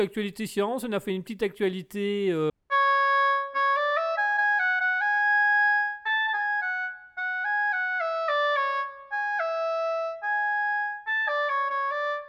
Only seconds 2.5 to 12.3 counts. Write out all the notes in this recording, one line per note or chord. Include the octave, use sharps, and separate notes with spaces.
C#5
C#5
D5
E5
G#5
G#5
F#5
F#5
G#5
A5
A5
G#5
F#5
F#5
G#5
F#5
E5
D5
C#5
G#5
E5
G#5
A5
D5
C#5
C#5
D5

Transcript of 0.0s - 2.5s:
actualité science, on a fait une petite actualité